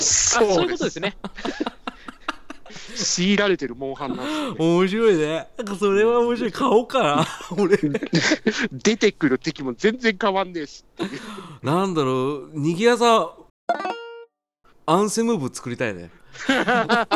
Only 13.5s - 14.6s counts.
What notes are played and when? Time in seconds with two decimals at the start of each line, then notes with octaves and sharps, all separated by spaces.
13.69 F5
13.74 D4
13.80 G4
13.85 F#4
13.90 A#4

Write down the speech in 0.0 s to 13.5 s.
そういうことですね。強いられてるモンハンなんですよね。面白いね。なんかそれは面白い。買おうかな。俺。出てくる敵も全然変わんねえし。なんだろう、逃げ技、